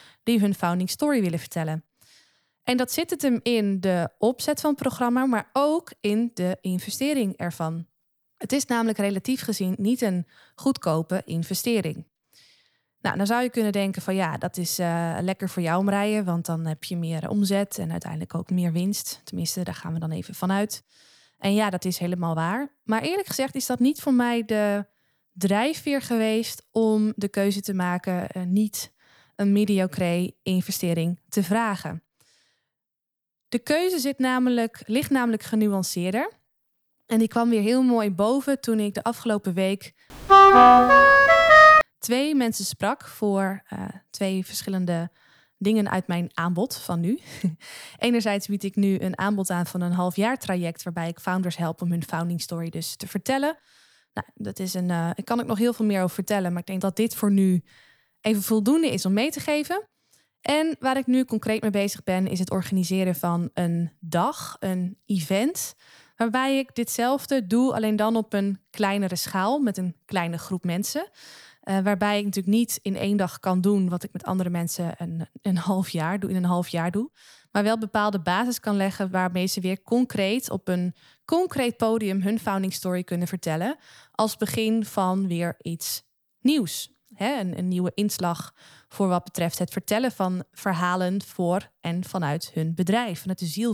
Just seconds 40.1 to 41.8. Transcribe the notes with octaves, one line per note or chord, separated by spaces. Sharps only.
G4
B3
C#5
E5
D#5